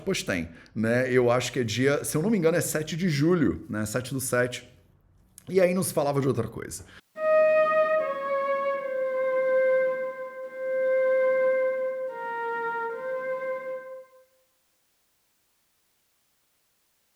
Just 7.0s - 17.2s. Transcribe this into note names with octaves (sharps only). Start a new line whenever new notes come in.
D#5
C#5
C5
C5
A#4
C5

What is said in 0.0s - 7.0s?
Pois tem, né? Eu acho que é dia, se eu não me engano, é 7 de julho, né? 7 do 7. E aí não se falava de outra coisa,